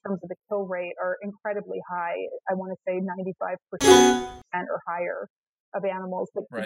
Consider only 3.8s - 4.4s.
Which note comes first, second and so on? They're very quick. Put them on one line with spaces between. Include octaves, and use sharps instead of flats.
C#4 G#4 F#4 B3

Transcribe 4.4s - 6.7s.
or higher of animals that, right.